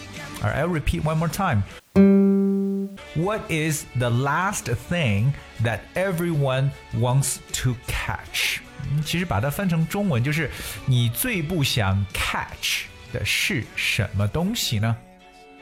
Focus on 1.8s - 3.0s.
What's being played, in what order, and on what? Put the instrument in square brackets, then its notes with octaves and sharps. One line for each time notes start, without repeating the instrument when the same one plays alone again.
[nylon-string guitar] G3